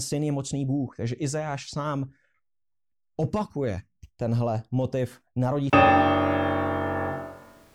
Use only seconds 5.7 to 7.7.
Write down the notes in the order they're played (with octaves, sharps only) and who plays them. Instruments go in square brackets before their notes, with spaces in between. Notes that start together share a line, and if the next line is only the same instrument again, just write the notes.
[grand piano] F#1 D4 C#5 G5 D#6 E7